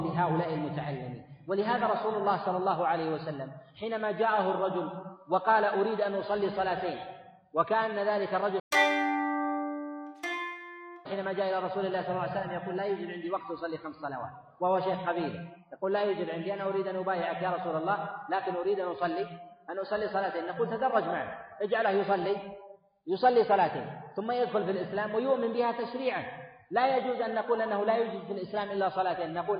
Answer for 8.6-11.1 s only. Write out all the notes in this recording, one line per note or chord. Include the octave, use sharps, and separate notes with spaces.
D4 G4
F4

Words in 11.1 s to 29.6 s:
حينما جاء إلى رسول الله صلى الله عليه وسلم يقول لا يوجد عندي وقت أصلي خمس صلوات وهو شيخ قبيله يقول لا يوجد عندي أنا أريد أن أبايعك يا رسول الله لكن أريد أن أصلي أن أصلي صلاتين نقول تدرج معه اجعله يصلي يصلي صلاتين ثم يدخل في الإسلام ويؤمن بها تشريعا لا يجوز أن نقول أنه لا يوجد في الإسلام إلا صلاتين نقول